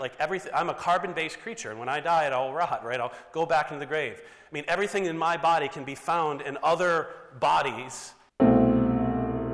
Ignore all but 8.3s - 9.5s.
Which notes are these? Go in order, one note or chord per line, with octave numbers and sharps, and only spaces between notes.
C2 B2 A3 C4